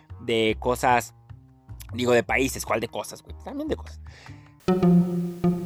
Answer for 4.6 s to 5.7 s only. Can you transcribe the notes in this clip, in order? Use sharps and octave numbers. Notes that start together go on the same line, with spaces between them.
F#3
F3
F3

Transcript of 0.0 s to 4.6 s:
de cosas, digo, de países, ¿cuál de cosas, güey? También de cosas